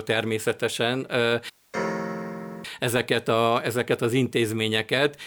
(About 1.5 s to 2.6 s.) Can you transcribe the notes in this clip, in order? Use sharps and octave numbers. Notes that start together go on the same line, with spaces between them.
F2 A2 C3 D#3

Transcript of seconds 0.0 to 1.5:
természetesen ö,